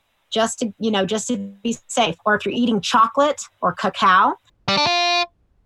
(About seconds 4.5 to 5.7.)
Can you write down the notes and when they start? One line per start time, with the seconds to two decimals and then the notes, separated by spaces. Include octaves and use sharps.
4.68 G3
4.77 D4
4.87 F4